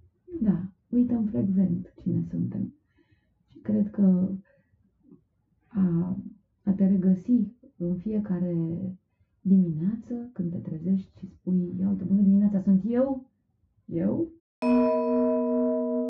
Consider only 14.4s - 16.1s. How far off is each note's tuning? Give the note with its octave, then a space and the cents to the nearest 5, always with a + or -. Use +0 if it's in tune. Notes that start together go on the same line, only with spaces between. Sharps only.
B3 +0 A#4 +0 D#5 +35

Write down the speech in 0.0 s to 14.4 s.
Da, uităm frecvent cine suntem. Și cred că a, a te regăsi în fiecare dimineață când te trezești și spui, ia uite, bună dimineața, sunt eu? Eu?